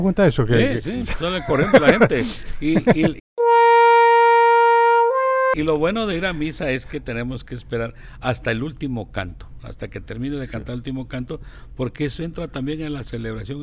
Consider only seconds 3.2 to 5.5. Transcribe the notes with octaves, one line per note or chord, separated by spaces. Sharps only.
A#4
C5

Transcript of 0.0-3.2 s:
cuenta de eso? Que, Sí, sí, sale corriendo la gente. Y, y-